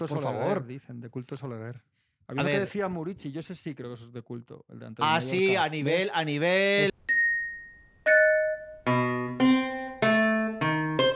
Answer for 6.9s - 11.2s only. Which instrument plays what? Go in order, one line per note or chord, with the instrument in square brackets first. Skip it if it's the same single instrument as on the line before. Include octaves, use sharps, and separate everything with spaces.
[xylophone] A#6
D#5 F#6 A6 C#7
[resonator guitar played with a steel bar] B2
C4
A3
D#3
C5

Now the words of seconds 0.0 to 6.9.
por Soleguer, favor. Dicen, de culto Soleguer. Había uno que decía Murici, yo ese sí creo que eso es de culto. El de Antonio Ah, sí, a nivel, a nivel